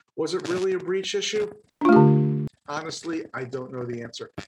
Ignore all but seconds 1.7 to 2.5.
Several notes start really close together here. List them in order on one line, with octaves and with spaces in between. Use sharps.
D4 F4 A3 G4 D3